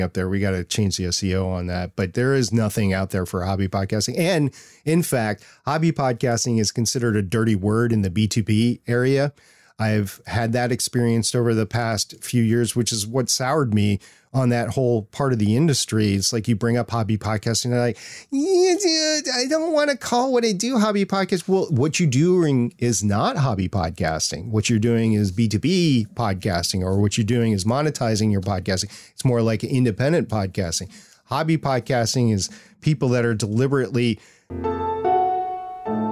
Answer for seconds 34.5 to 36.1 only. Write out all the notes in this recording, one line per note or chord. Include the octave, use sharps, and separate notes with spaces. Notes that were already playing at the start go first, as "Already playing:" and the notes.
Already playing: F2 C3 F3 A#3
A4 A5
F#4 F#5
A2 F3 A3 D#4 A4 A5